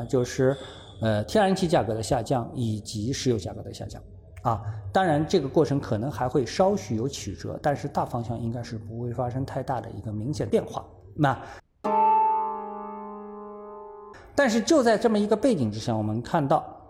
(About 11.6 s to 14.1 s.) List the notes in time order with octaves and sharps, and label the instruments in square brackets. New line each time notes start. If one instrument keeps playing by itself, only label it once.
[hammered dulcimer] G#3 G4 A4 D6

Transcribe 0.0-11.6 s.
就是呃天然气价格的下降以及石油价格的下降。啊，当然，这个过程可能还会稍许有曲折，但是大方向应该是不会发生太大的一个明显变化。那，